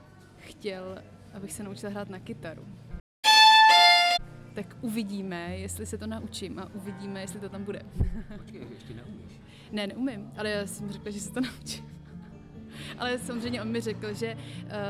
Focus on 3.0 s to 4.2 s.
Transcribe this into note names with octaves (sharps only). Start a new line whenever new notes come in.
A5
F5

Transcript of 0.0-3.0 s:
chtěl, abych se naučila hrát na kytaru.